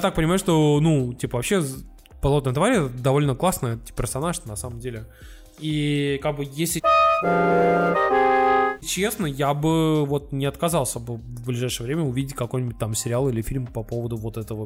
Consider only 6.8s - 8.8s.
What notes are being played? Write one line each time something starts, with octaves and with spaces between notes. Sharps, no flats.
D5 E5 D#6
C#2 G2 F3 F5
G4 A#4 C5 D5 D#5
C4 G4 G#4